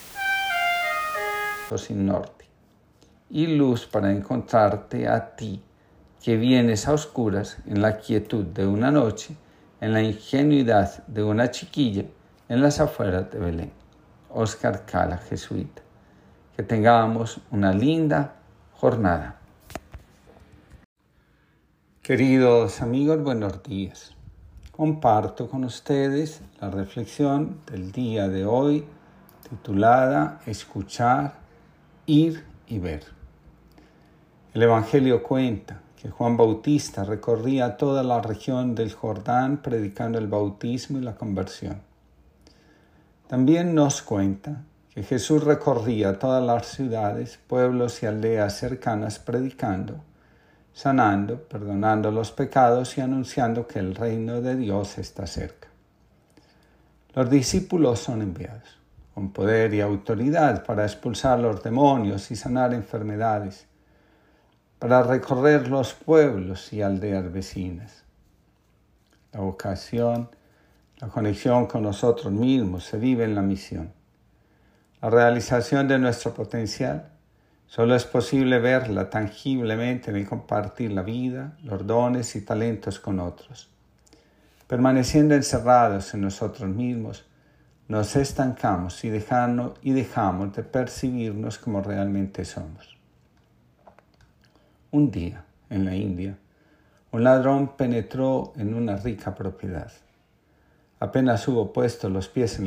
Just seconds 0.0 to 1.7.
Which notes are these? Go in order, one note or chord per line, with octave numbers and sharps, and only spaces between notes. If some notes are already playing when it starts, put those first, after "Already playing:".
G5
F5
D#5
G#4